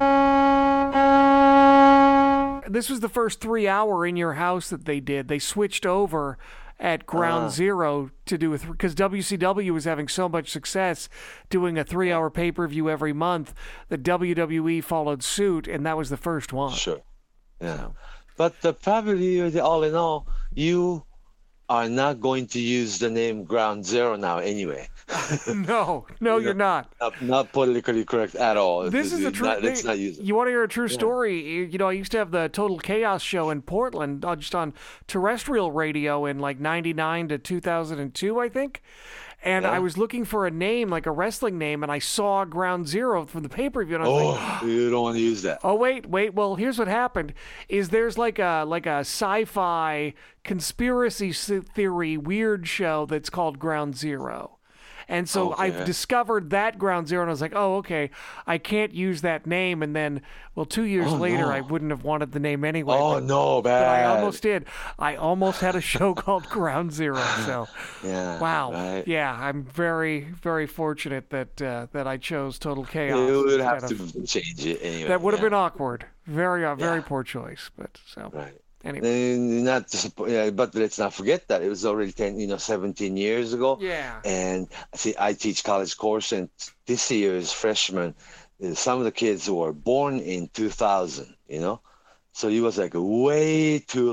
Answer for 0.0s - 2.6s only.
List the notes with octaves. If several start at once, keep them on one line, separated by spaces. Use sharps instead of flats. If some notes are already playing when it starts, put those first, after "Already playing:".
Already playing: C#4
C#4